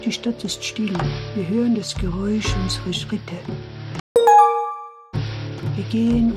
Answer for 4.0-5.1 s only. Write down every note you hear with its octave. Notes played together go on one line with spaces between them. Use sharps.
A#4
G#5
D6